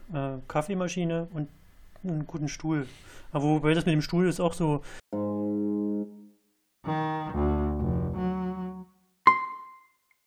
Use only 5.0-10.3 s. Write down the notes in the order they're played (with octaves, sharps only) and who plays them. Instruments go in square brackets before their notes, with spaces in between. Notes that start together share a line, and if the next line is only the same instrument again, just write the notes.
[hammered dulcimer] G#2
[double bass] D#3
D2
F1
F#3
[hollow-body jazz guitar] C6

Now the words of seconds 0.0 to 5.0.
Äh, Kaffeemaschine und einen guten Stuhl. Aber wobei das mit dem Stuhl ist auch so,